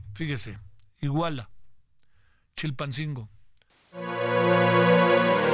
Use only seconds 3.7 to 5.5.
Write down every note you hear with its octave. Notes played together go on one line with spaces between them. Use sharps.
A#2 F3 B4 C#5
D#2 D#3 G3 A#4 C5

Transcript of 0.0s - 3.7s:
Fíjese, Iguala. Chilpancingo,